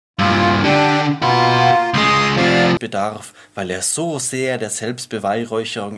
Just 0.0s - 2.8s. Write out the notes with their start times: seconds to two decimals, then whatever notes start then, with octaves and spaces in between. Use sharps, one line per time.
0.19 G2 A#2 F4
0.64 D3 D4 G4
1.22 A#3 F4 F#4 B4
1.94 C#2 G#3 C6 D#6
2.37 C3 F3 D5 F5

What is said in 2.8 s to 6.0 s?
bedarf, weil er so sehr der Selbstbeweihräucherung